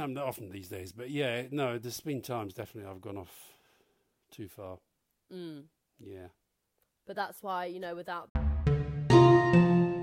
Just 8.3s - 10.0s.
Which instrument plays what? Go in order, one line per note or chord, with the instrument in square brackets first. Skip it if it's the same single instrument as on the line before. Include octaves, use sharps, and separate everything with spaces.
[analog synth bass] D2
D3
[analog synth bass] C3 [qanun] F4 D#5 A#5
[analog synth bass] F3 [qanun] A5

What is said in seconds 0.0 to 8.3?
happen that often these days, but yeah, no, there's been times definitely I've gone off too far. Mm. Yeah. But that's why you know without